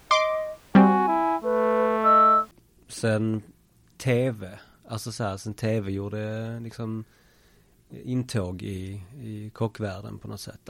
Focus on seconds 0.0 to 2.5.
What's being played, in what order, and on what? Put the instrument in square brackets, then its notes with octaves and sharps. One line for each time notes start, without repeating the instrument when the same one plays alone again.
[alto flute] D#5 [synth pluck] C6 D6
[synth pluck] G3 C4 [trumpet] F#4 [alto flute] G#5
[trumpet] E4
[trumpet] A3 [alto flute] B4
[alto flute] D#5 [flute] E6